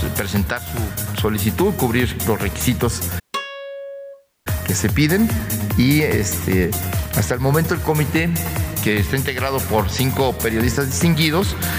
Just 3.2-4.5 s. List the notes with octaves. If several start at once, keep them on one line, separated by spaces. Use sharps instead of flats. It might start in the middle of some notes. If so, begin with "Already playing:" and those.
C#5